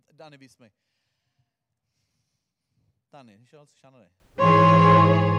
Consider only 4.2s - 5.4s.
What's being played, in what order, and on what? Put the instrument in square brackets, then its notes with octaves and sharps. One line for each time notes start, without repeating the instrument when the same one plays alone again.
[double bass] G#2 [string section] E3 G#4 [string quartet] C#5 [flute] C6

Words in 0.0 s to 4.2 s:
Danny viste meg. Danny, ikke alle som kjenner deg.